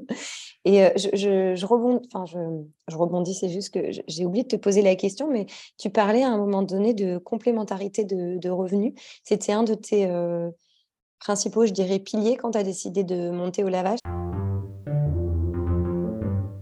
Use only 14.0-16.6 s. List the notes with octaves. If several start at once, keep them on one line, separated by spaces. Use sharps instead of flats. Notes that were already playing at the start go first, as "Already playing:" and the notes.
F2
G2
D3
E2
F2
E2
F2
F2
F2
F2
A2
G2